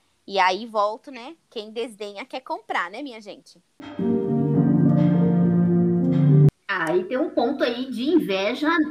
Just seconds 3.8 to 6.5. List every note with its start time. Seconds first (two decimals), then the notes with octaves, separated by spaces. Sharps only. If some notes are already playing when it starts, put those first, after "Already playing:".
Already playing: D4
3.99 G3 A#3
4.27 D3 A#3
4.56 D3 F3
4.85 F3 D4
5.14 A#3
5.42 A#2
5.72 A#2
6.00 D3 C4
6.29 G3